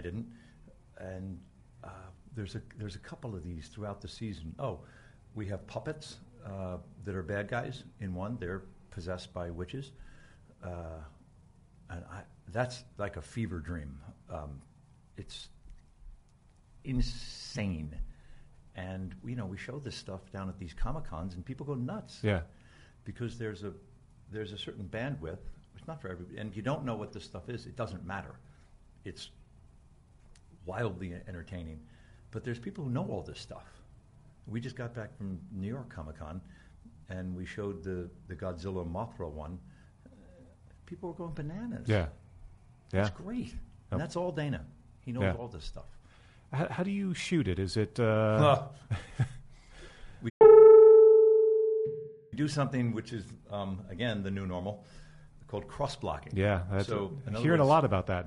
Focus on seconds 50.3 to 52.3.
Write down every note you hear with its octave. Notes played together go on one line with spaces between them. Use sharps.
G#4 A4